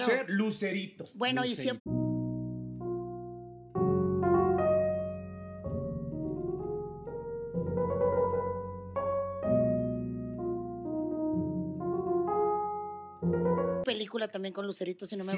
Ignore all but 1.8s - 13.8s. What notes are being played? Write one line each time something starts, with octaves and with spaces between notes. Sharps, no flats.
B1 B2 F#3 D#4
F4
G#1 F#2 C#3 F#3 F#4
F4
F#4
D#5
F1 D#2 C#3 C#5
D#4
F#4
F4
F#4
G#4
A#4
F#1 F2 C#3 B4
A#4
B4
C#5
B4
A#4
B4
B4
C#5
C#2 B2 F#3 D#5
F4
D#4
F4
D#4
F2 C#3 F#3
F4
F#4
F4
G#4
F2 F3 A#4
A#4
B4
C#5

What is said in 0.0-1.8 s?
Lucer- Lucerito. Bueno, Lucerito.